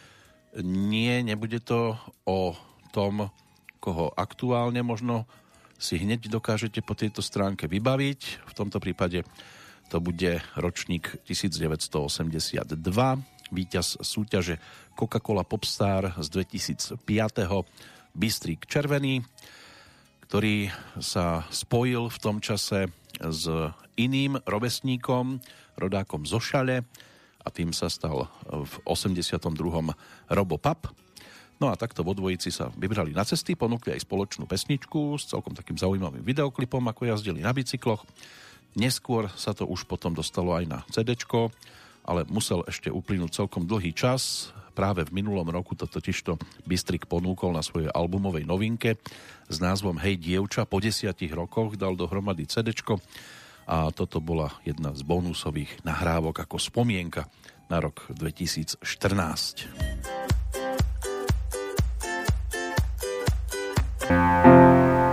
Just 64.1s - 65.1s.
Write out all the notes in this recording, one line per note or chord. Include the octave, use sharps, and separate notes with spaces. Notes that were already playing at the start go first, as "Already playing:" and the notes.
Already playing: F2
C3 F3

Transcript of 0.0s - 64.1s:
Nie, nebude to o tom, koho aktuálne možno si hneď dokážete po tejto stránke vybaviť. V tomto prípade to bude ročník 1982, víťaz súťaže Coca-Cola Popstar z 2005. Bystrik Červený, ktorý sa spojil v tom čase s iným rovesníkom, rodákom zo Šale a tým sa stal v 82. Robo Pap No a takto vo dvojici sa vybrali na cesty, ponúkli aj spoločnú pesničku s celkom takým zaujímavým videoklipom, ako jazdili na bicykloch. Neskôr sa to už potom dostalo aj na CD, ale musel ešte uplynúť celkom dlhý čas. Práve v minulom roku to totižto Bystrik ponúkol na svojej albumovej novinke s názvom Hej dievča. Po desiatich rokoch dal dohromady CD a toto bola jedna z bonusových nahrávok ako spomienka na rok 2014.